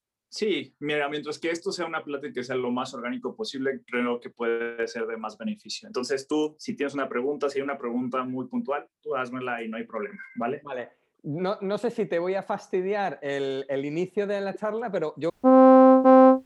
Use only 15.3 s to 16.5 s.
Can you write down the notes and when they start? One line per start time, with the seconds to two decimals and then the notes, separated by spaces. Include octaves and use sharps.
15.45 C4
16.05 C4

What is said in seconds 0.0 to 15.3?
Sí, mira, mientras que esto sea una plática que sea lo más orgánico posible, creo que puede ser de más beneficio. Entonces tú, si tienes una pregunta, si hay una pregunta muy puntual, tú házmela y no hay problema, ¿vale? Vale. No, sé si te voy a fastidiar el, el, inicio de la charla, pero yo